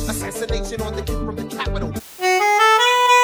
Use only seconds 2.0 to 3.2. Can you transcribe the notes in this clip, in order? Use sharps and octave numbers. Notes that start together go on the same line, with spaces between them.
F#4
G#4
A4
B4
B4